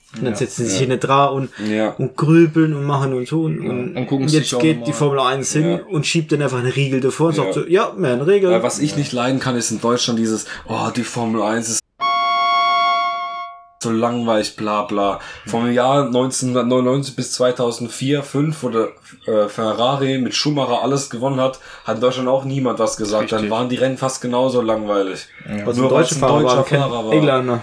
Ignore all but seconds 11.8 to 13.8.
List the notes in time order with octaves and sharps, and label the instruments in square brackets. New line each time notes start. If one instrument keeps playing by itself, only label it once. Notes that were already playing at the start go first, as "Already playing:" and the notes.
[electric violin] F5 C#6